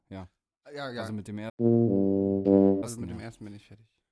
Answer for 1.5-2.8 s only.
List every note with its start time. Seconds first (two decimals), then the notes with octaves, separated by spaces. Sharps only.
1.60 A#2
1.88 G2
2.45 G2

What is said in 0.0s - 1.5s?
Ja. Ja, ja. Also mit dem ersten.